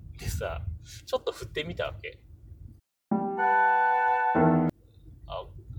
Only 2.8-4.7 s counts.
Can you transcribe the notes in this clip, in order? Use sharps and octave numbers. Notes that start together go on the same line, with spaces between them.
G3
B4 F#5 A5
E2 D#3 E3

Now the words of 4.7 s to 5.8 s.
あ、